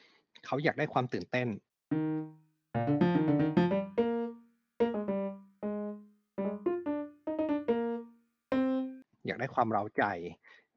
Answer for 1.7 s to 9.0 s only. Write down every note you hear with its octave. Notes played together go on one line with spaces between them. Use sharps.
D#3
A#2
D3
F3
D#3
D3
D#3
F3
G3
A#3
A#3
G#3
G3
G#3
G3
G#3
F4
D4
D#4
D#4
D4
A#3
C4